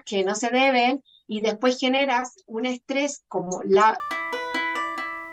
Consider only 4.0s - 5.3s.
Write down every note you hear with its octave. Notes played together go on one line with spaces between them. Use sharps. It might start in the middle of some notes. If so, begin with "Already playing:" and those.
Already playing: D5
E4
B4
E4
D5
E4